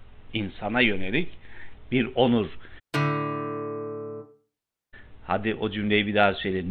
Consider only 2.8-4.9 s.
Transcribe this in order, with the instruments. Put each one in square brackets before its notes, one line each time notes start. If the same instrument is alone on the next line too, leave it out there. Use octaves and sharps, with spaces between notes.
[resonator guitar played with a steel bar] A2 D3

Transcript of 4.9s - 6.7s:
Hadi o cümleyi bir daha söyleyeyim.